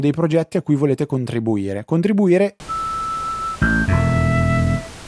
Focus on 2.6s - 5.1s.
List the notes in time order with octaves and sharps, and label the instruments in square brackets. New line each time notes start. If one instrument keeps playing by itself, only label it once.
[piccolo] E6
[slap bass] A1 [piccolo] G6
[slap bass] E1 F2 [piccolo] E5